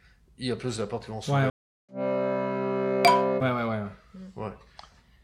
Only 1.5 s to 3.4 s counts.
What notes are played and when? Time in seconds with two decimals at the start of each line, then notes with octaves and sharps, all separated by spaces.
1.91 C3 G3
3.05 F5 B5